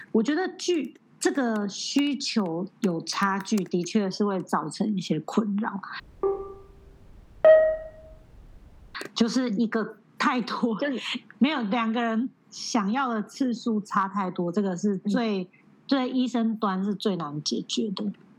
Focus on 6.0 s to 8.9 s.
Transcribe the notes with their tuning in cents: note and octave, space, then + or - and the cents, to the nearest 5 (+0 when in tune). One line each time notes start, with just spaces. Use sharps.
G4 +5
D#5 +25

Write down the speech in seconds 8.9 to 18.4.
就是一个太多，就是 没有两个人想要的次数差太多，这个是最对、嗯、医生端是最难解决的。